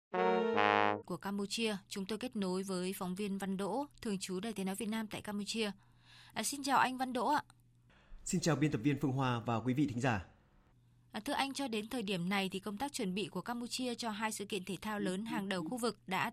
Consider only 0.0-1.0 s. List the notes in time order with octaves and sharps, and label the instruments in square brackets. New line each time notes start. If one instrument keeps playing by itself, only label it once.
[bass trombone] F#3 [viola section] A3 A#4
[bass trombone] G#2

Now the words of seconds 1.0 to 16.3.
của Campuchia, chúng tôi kết nối với phóng viên Văn Đỗ, thường trú Đài Tiếng nói Việt Nam tại Campuchia. À, xin chào anh Văn Đỗ ạ. Xin chào biên tập viên Phương Hoa và quý vị thính giả. À, thưa anh, cho đến thời điểm này thì công tác chuẩn bị của Campuchia cho hai sự kiện thể thao lớn hàng đầu khu vực đã